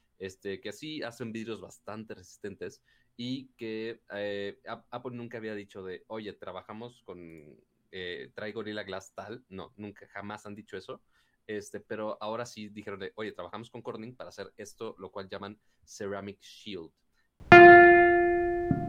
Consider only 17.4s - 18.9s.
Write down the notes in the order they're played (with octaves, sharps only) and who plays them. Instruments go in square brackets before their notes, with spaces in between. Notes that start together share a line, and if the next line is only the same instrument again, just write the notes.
[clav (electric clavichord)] F4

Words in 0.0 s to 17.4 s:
este, que así hacen vidrios bastante resistentes y que eh, Apple nunca había dicho de, oye, trabajamos con, eh, trae Gorilla Glass tal, no, nunca, jamás han dicho eso. Este, pero ahora sí dijeron de, oye, trabajamos con Corning para hacer esto, lo cual llaman Ceramic Shield